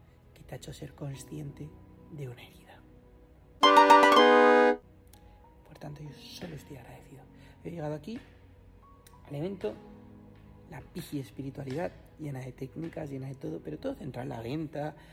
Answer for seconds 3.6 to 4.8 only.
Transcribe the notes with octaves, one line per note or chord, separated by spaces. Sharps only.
D4 G4 B4 C6
A#5
A#5
B5
C#6
B3 D#4 G#4 B4 C6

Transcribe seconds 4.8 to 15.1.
Por tanto, yo solo estoy agradecido. He llegado aquí al evento, la pigi espiritualidad, llena de técnicas, llena de todo, pero todo centrado en la venta,